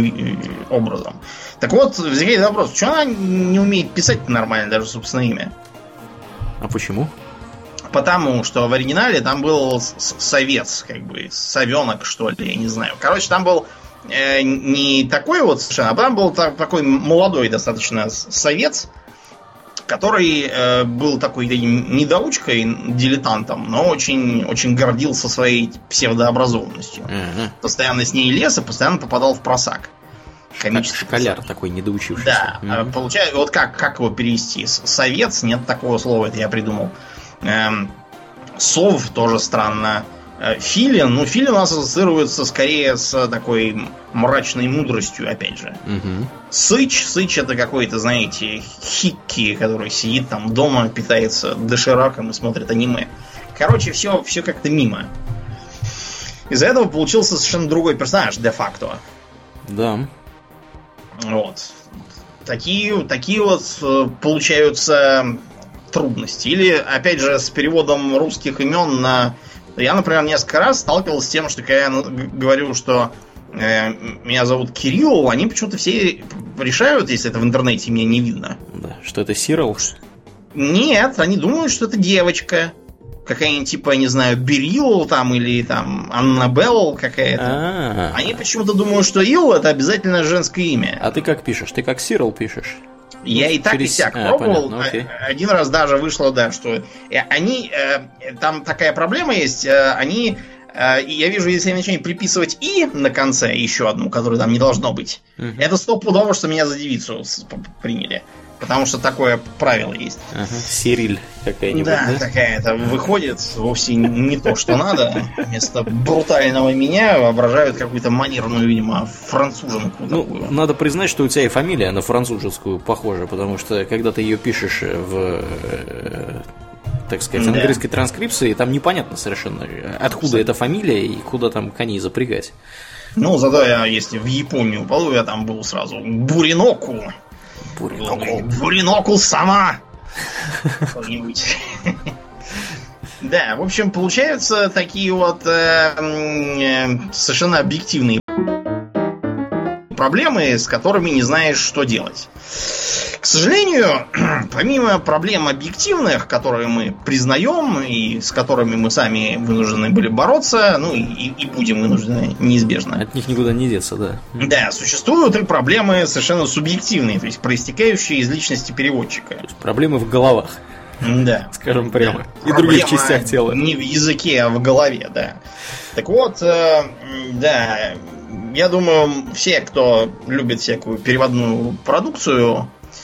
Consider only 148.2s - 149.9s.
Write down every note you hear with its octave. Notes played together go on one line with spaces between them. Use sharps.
E4
F#3
D#4
A2 D#4
E3 G3 D#4
A2 D4
C#4
E3 G3 D#4
F4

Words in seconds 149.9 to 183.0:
проблемы, с которыми не знаешь, что делать. К сожалению, помимо проблем объективных, которые мы признаем и с которыми мы сами вынуждены были бороться, ну и, и будем вынуждены неизбежно, От них никуда не деться, да. да, существуют и проблемы совершенно субъективные, то есть проистекающие из личности переводчика. То есть проблемы в головах, Да. скажем прямо, и других частях тела. Не в языке, а в голове, да. Так вот, э, да, я думаю, все, кто любит всякую переводную продукцию,